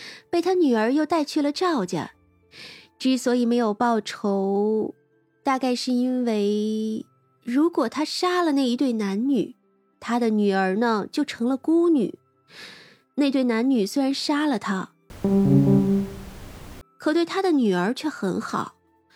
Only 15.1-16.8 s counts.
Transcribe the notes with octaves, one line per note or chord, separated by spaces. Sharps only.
G3
C#3
G3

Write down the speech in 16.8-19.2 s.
可对他的女儿却很好。